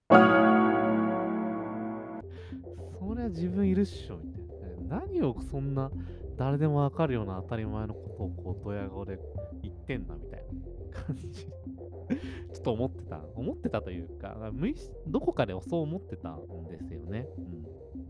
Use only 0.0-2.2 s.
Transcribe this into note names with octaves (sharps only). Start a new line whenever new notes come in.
B1 A2 C#5 F#5 D#6 F6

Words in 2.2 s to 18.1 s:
それは自分いるっしょみたいな。何をそんな誰でもわかるような当たり前のことをこうドヤ顔で言ってんだみたいな感じ。ちょっと思ってた。思ってたというか、無意識どこかでそう思ってたんですよね。